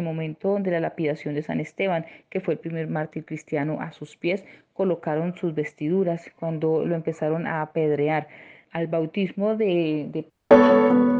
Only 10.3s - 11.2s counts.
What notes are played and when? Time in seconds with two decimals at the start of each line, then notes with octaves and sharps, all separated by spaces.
10.51 B3 A4 C#5
10.69 B3
10.90 B3